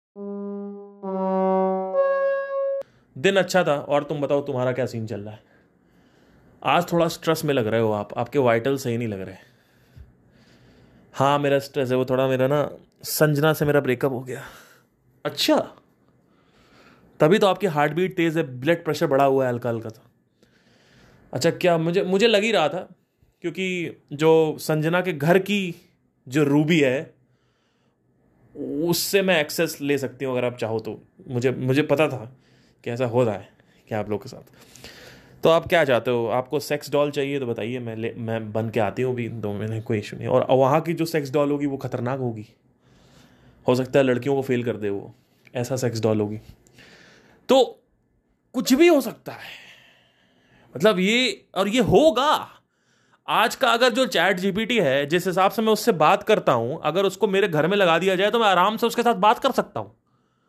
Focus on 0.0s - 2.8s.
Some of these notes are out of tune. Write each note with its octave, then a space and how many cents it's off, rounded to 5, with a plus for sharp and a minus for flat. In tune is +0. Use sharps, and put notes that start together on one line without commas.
G3 +45
F#3 +40
C#5 -15